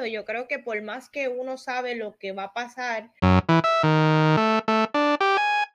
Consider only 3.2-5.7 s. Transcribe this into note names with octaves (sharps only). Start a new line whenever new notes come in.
F#2
E3
E5
D#3
A3
A3
D4
G4
G#5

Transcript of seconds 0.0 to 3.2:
Yo creo que por más que uno sabe lo que va a pasar,